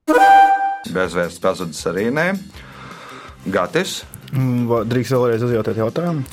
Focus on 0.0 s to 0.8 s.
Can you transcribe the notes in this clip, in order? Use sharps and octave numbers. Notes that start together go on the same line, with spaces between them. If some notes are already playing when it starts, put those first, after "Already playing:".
D#4
B4
G5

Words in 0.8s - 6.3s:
Bezvēsts pazudis arī nē. Gatis. Mm, Drīkst vēlreiz uzjautāt jautājumu?